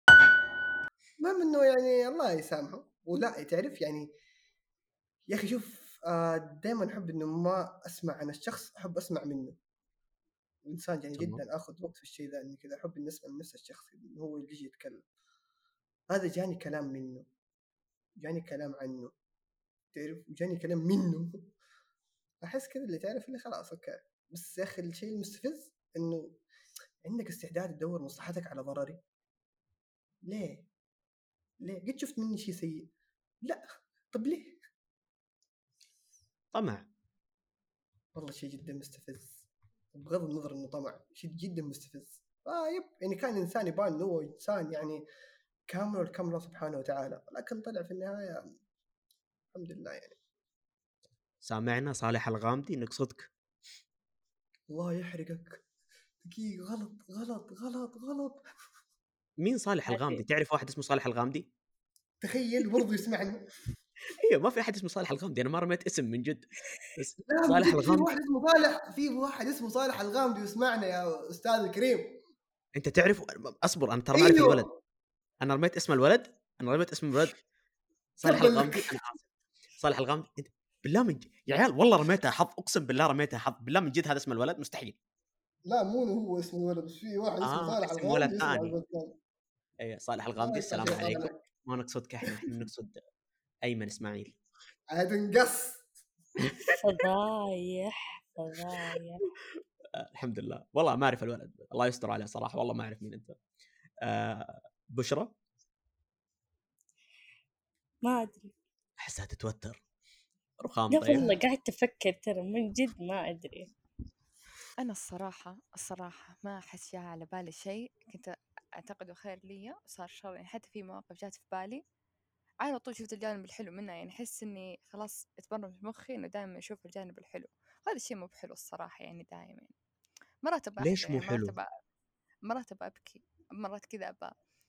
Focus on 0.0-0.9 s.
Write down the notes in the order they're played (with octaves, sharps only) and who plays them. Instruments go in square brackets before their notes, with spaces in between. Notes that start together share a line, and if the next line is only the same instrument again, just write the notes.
[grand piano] F#6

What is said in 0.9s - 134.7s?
المهم إنه يعني الله يسامحه. ولا تعرف يعني يا أخي شوف دائما أحب إنه ما أسمع عن الشخص أحب أسمع منه. إنسان يعني. جدا آخذ وقت في الشيء ذا إني كذا أحب إني أسمع من نفس الشخص انه هو اللي يجي يتكلم. هذا جاني كلام منه. جاني كلام عنه. تعرف؟ جاني كلام منه. أحس كذا اللي تعرف اللي خلاص okay. بس يا أخي الشيء المستفز إنه عندك استعداد تدور مصلحتك على ضرري. ليه؟ ليه؟ قد شفت مني شيء سيء. لا طب ليه؟ طمع. والله شيء جدا مستفز. بغض النظر إنه طمع شيء جدا مستفز. آه يب يعني كان إنسان يبان إنه هو إنسان يعني كامل الكامل سبحانه وتعالى. لكن طلع في النهاية الحمد لله يعني. سامعنا صالح الغامدي نقصدك. الله يحرقك. دقيقة غلط غلط غلط غلط. مين صالح. الغامدي؟ تعرف واحد اسمه صالح الغامدي؟ تخيل برضو يسمعنا أيوه ما في أحد اسمه صالح الغامدي أنا ما رميت اسم من جد. بس صالح بجد في الغامدي. واحد اسمه صالح في واحد اسمه صالح الغامدي يسمعنا يا أستاذ الكريم. أنت تعرف أصبر أنا ترى ما أعرف أيوه. الولد. أنا رميت اسم الولد؟ أنا رميت اسم الولد؟ صالح الغامدي. أنا آسف. صالح الغامدي أنت بالله من ج... يا عيال والله رميتها حظ أقسم بالله رميتها حظ بالله من جد هذا اسم الولد؟ مستحيل. لا مو هو اسمه الولد بس في واحد اسمه آه، صالح اسم ولد الغامدي يسمع ثاني. اي صالح الغامدي السلام. عليكم. ما نقصدك إحنا إحنا نقصد أيمن إسماعيل. عاد انقص. فضايح فضايح. آه الحمد لله. والله ما أعرف الولد الله يستر عليه صراحة والله ما أعرف مين أنت. آه بشرى؟ ما أدري. أحسها تتوتر. رخام طيب. والله قاعد أفكر ترى من جد ما أدري. أنا الصراحة الصراحة ما أحس جاء على بالي شيء. كنت أعتقده خير لي وصار شر يعني حتى في مواقف جات في بالي. على طول شفت الجانب الحلو منها يعني أحس إني خلاص اتبرمج في مخي إنه دائما أشوف الجانب الحلو. هذا الشيء مو بحلو الصراحة يعني دائما يعني. مرات أبغى ليش مو مرات حلو؟ مرات أبغى أبكي مرات كذا أبغى